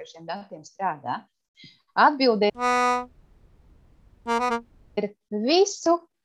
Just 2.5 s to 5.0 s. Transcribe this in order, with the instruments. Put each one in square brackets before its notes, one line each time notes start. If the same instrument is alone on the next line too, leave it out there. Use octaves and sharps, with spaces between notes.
[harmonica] B3
A#3
B3
A#3